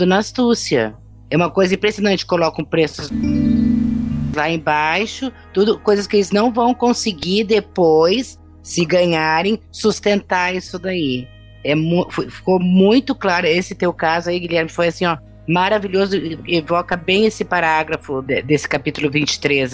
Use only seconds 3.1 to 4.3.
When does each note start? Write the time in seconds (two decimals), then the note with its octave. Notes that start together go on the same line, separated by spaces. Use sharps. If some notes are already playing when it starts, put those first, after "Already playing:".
Already playing: E2 D3 A3 B3 D4
3.23 E2 D3 D4
3.35 B3
3.45 A3
3.56 B3
4.07 E2 D3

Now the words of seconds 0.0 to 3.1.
na astúcia. É uma coisa impressionante, colocam preços